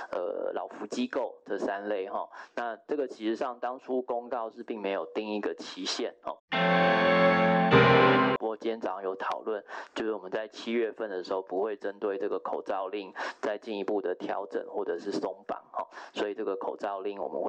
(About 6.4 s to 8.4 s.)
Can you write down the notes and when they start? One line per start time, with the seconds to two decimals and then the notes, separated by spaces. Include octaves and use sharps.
6.53 F3 A3 C4 C#5
7.71 C#2 C3 C4 D4 A#4